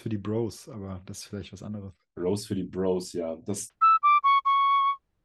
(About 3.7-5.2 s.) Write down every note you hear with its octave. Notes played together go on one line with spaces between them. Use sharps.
E6
D6
C#6
C#6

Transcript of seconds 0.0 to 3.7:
für die Bros, aber das ist vielleicht was anderes. Rose für die Bros, ja, das,